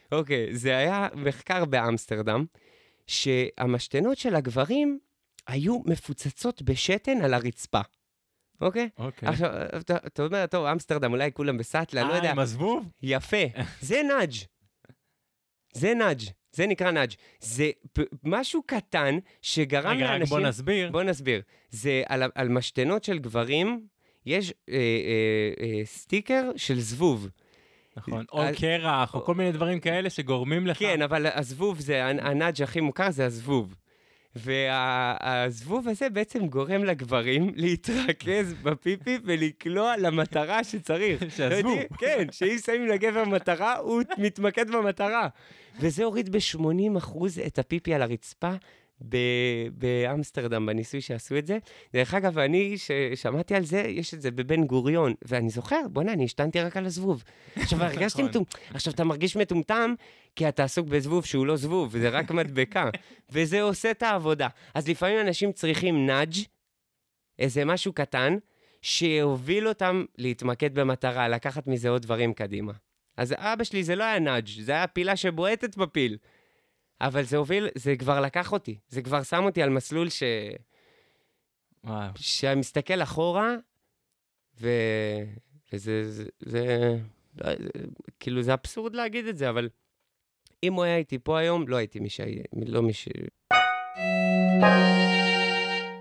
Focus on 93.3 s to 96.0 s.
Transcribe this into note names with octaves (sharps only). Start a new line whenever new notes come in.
F#5 D#6
F#3 E5
A#4 C5 D#5 G5 G#5